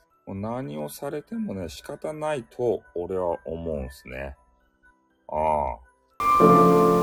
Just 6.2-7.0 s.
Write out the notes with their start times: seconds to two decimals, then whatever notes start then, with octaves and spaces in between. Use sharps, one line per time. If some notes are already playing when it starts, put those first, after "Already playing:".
Already playing: C6 D6
6.40 C#3 F3 A3 D4 F4